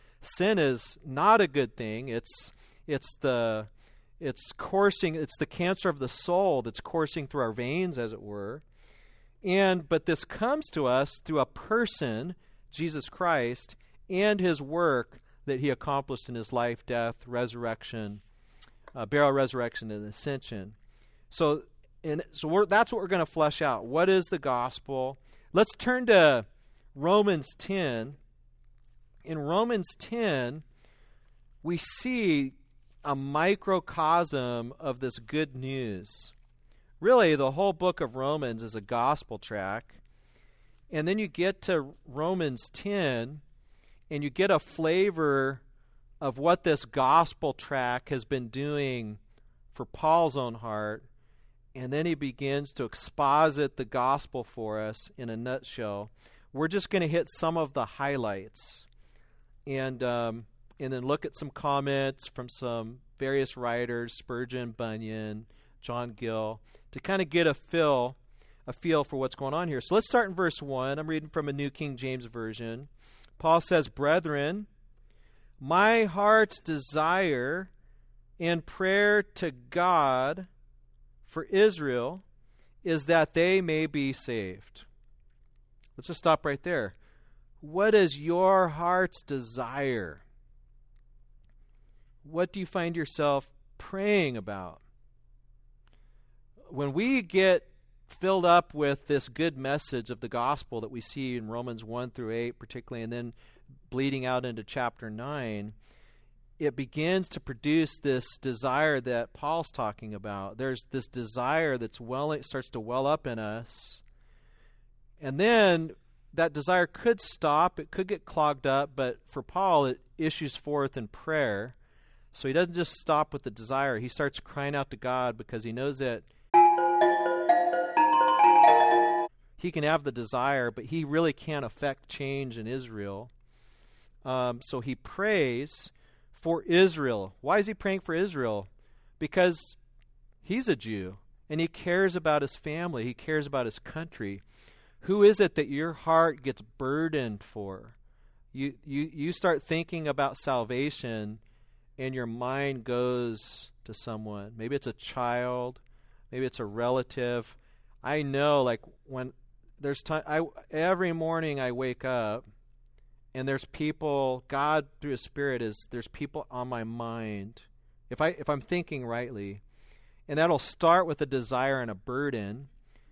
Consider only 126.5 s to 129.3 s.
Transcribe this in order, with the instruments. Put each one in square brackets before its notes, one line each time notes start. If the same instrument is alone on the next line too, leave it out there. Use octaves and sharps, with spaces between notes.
[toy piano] F4 G#5
C5
F4 D#5
C5
D#4 F5
C5
D#4 A#5
C6
C5
C6
G#5
F4 A#5
G#5
F5
A#4 D#5
D#5
F4 D#5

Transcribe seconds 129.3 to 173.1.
he can have the desire, but he really can't affect change in Israel. Um, so he prays for Israel. Why is he praying for Israel? because he's a Jew and he cares about his family, he cares about his country. Who is it that your heart gets burdened for? You, you, you start thinking about salvation and your mind goes to someone. Maybe it's a child, maybe it's a relative. I know, like, when there's time, I, every morning I wake up and there's people, God through His Spirit is, there's people on my mind if I if I'm thinking rightly, and that'll start with a desire and a burden.